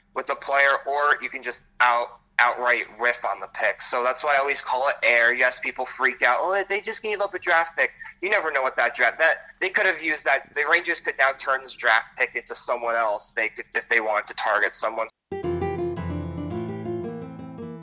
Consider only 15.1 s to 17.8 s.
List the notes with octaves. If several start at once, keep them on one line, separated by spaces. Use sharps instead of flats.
G4
F2 C3 E3 F4
G4
F4
F2 C3 E3 E4
D4
D4
A2 E3 F4
G4
F4
A2 E3 A#3
C4
C4
E3 A#3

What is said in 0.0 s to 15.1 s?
with a player, or you can just out outright riff on the pick. So that's why I always call it air. Yes, people freak out. Oh, they just gave up a draft pick. You never know what that draft that they could have used that. The Rangers could now turn this draft pick into someone else. They could if they wanted to target someone.